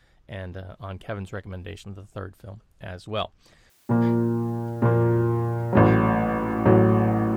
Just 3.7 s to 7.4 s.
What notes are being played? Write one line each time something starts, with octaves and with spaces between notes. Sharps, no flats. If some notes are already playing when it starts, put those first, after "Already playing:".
A#2 F3 A#3
A#2 F3 A#3
A1 A2 F#3
A1 A2 F#3